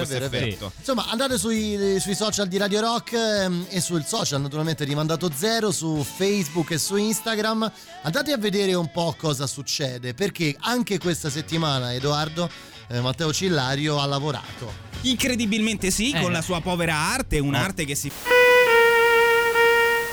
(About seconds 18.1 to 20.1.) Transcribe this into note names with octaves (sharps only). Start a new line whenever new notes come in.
B4
A#4
A#4